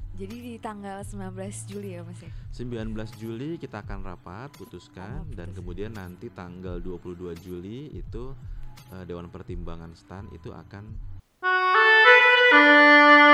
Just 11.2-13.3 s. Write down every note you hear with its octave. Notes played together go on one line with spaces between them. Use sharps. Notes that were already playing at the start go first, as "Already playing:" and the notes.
F#4
A4
B4
B4
B4
D4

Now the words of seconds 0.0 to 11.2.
Jadi di tanggal 19 Juli ya Mas ya. 19 Juli kita akan rapat putuskan Oh, dan putus. kemudian nanti tanggal 22 Juli itu eh, Dewan Pertimbangan STAN itu akan